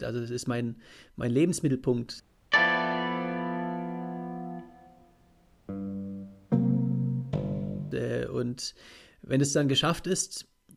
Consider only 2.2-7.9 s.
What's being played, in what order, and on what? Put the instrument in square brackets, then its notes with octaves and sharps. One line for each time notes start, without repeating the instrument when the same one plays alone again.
[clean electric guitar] F3 B3 E4 A4 D5
[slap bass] G2
C3 F#3 A#3 C4
G1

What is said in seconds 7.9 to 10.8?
Äh, und wenn es dann geschafft ist